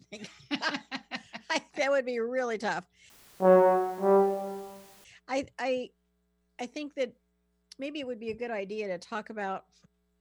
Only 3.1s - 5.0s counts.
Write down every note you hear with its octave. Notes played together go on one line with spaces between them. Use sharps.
F#3
G3